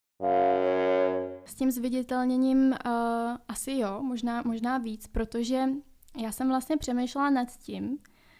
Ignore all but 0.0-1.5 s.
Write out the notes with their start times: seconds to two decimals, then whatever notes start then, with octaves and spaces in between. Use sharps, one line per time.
0.22 F#2 F5
0.63 C#5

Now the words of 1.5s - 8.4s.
S tím zviditelněním uh, asi jo, možná, možná víc, protože já jsem vlastně přemýšlela nad tím,